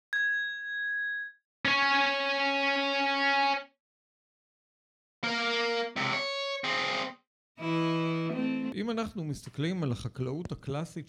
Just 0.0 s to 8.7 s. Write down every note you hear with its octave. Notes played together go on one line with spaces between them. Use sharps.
G#6
C#4 C#5
A#3 A#4
C#2 C3
C#5
C4 G#4
E3 E4 D#5
A3 C4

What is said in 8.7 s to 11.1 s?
אם אנחנו מסתכלים על החקלאות הקלאסית